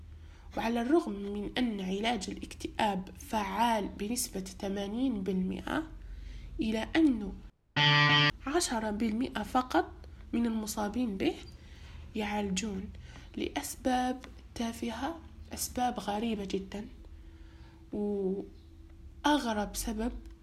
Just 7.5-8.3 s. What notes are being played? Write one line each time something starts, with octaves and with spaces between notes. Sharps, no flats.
D3
D3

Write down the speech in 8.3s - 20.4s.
10% فقط من المصابين به يعالجون لأسباب تافهة أسباب غريبة جدا. وأغرب سبب